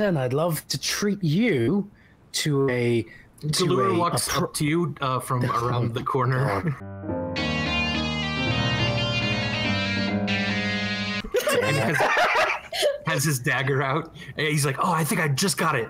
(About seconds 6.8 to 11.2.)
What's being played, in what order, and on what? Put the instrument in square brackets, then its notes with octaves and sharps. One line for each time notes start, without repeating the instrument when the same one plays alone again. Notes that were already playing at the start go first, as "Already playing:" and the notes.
Already playing: [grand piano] G2 G3
D#3
F2 F3
[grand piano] D#2 D#3 [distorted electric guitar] C#4
[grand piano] D#2 D#3 [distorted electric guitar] F4
[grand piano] D#2 D#3 [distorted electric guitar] G#4
[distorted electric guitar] G4
[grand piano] C3
A#2
[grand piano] C2 C3 [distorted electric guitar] D#4
[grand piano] A#1 A#2 [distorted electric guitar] F4
[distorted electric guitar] G4
F4
[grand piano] G#2 [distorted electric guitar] F4
[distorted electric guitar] D#4
C#4
D#4
[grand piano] G2 [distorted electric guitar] C4
[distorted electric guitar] A#3
[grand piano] G2
G#2
[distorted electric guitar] G3
[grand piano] G#2 [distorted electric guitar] G#3